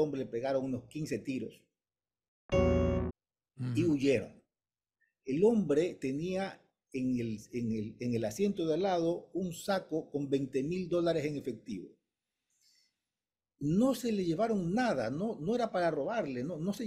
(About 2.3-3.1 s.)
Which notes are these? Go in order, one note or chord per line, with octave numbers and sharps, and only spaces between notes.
A#1 E2 F#3 G3 F#4 C#5